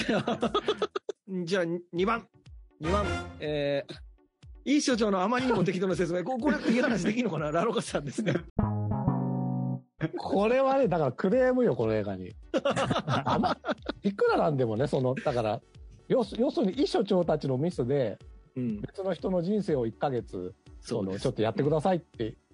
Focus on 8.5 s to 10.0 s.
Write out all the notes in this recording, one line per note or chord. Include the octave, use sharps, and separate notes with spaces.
G#2 G#3
C3 G#3
C3 F#3 B3 D4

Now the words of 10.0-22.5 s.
これはね、だからクレームよ、この映画に。あま、いくらなんでもね、その、だから、要す要するに、医所長たちのミスで、うん。別の人の人生を1ヶ月、その、ちょっとやってくださいって